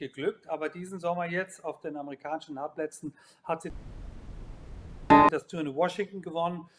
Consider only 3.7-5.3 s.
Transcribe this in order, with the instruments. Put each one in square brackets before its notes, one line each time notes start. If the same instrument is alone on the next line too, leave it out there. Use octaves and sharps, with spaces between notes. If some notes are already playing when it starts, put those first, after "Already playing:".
[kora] G#3 [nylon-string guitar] D4 A4 [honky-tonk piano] A5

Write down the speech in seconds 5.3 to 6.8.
das Turn in Washington gewonnen